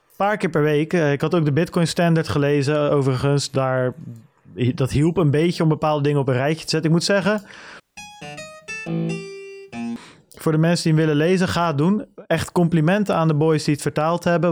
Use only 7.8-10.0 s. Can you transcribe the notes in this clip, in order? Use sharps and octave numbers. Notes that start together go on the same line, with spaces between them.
G#5
D3
D#5
A4
A1
G4
A#2